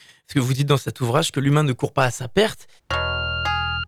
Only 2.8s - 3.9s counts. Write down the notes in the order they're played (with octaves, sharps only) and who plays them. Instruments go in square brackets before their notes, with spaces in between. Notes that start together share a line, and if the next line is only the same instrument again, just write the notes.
[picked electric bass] E1 [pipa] B2 F#3 [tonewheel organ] F6
[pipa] G#4